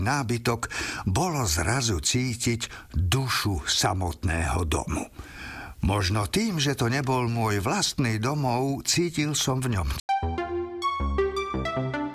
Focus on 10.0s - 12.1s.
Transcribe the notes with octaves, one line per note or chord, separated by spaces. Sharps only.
G5
E2
F4
C#6
C#2
G4
D6
C2
E5
C3
D4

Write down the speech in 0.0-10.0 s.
nábytok, bolo zrazu cítiť dušu samotného domu. Možno tým, že to nebol môj vlastný domov, cítil som v ňom